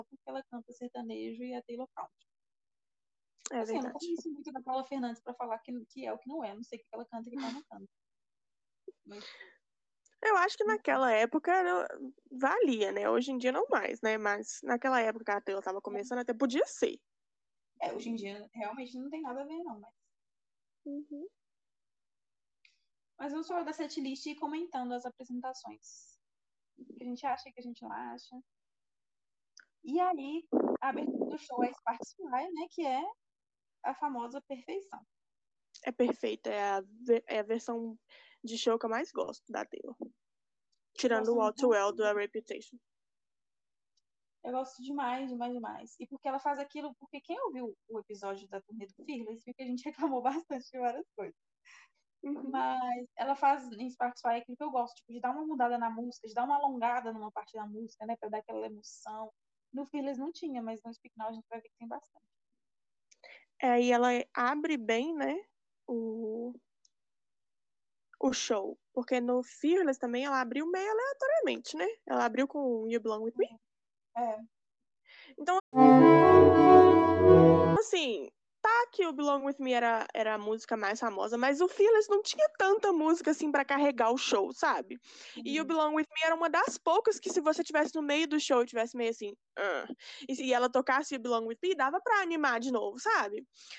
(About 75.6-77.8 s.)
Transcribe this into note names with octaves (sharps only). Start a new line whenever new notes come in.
D3 C4
D3
E4
D3
F#2 F#4
D3
D3 E4
F#2 F#4
F#2
E4
F#2
F#2
E3 F#4
F#4
F#2 E4
E3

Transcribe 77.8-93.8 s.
assim, tá que o Belong With Me era, era a música mais famosa, mas o Fearless não tinha tanta música assim para carregar o show, sabe? Uhum. E o uhum. Belong With Me era uma das poucas que se você tivesse no meio do show, tivesse meio assim, uh, e, ela tocasse o Belong With Me, dava pra animar de novo, sabe?